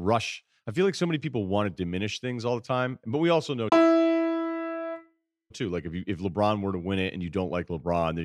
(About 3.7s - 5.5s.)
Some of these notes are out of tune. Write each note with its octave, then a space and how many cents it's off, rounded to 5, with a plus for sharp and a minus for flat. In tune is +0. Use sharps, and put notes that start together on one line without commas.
E4 +0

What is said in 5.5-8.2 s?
too. Like if you if LeBron were to win it and you don't like LeBron, then